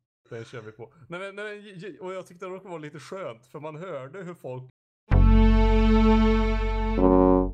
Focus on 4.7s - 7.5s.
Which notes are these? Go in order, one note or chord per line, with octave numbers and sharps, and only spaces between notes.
F#1 A3 A4
F#2